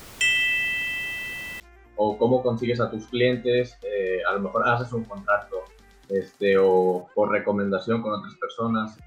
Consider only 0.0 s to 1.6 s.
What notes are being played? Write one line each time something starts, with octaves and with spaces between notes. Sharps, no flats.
B6 E7 G7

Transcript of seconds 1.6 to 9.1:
¿O cómo consigues a tus clientes? a lo mejor haces un contrato este, o por recomendación con otras personas?